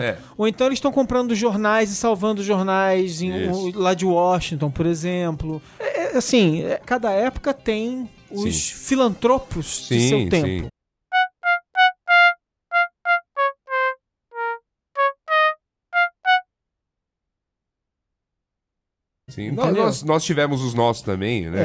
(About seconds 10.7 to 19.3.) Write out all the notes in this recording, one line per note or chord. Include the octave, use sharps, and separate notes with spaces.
F#5
F5
F#5
F5
F5
F5
C#5
C5
A#4
C#5
D#5
F5
F#5